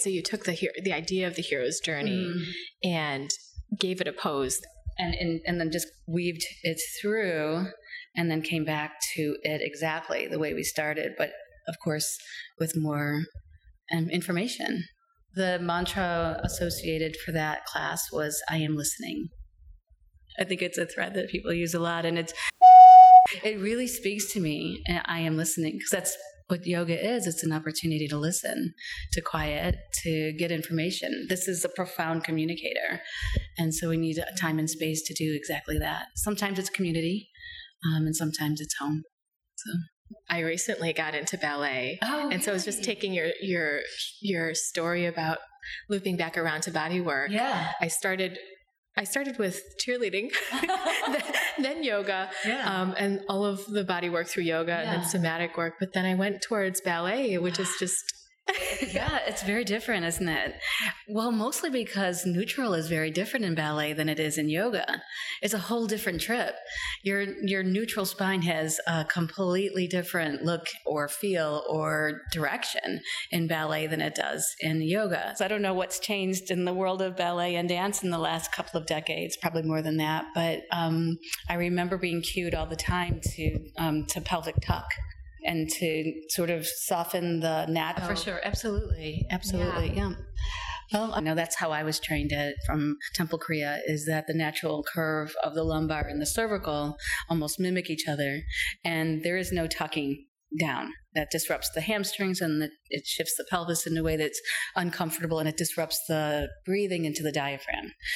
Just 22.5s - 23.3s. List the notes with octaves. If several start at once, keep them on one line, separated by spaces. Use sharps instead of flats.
F#5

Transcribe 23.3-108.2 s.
it really speaks to me. I am listening because that's what yoga is it's an opportunity to listen to quiet to get information this is a profound communicator and so we need time and space to do exactly that sometimes it's community um, and sometimes it's home so I recently got into ballet, oh, and so I was just taking your your your story about looping back around to body work. Yeah, I started I started with cheerleading, then yoga, yeah. um, and all of the body work through yoga yeah. and then somatic work. But then I went towards ballet, which is just yeah, it's very different, isn't it? Well, mostly because neutral is very different in ballet than it is in yoga. It's a whole different trip. Your your neutral spine has a completely different look or feel or direction in ballet than it does in yoga. So I don't know what's changed in the world of ballet and dance in the last couple of decades, probably more than that. But um, I remember being cued all the time to um, to pelvic tuck and to sort of soften the natural. For sure, absolutely, absolutely, yeah. yeah. Well, I know that's how I was trained at, from Temple Kriya is that the natural curve of the lumbar and the cervical almost mimic each other, and there is no tucking down. That disrupts the hamstrings and the, it shifts the pelvis in a way that's uncomfortable and it disrupts the breathing into the diaphragm.